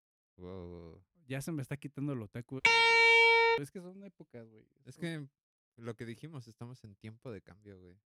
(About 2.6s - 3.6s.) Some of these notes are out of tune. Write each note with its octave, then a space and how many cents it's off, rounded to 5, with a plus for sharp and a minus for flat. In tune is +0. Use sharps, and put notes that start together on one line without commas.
A#4 -25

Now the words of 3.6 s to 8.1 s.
Es que son épocas, güey. Es que lo que dijimos, estamos en tiempo de cambio, güey.